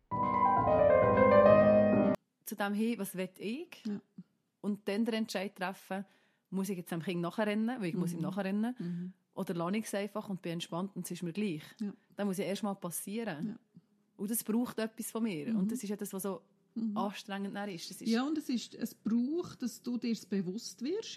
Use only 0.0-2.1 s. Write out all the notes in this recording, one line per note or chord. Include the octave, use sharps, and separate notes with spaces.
G2 D#3 B3 B5
C6
B5
G5
G1 F2 D3 F5
D#5
D5
C5
G#1 G#2 G3 C4 B4
C5
D5
G#2 D#3 B3 D#5
C3 G3 D4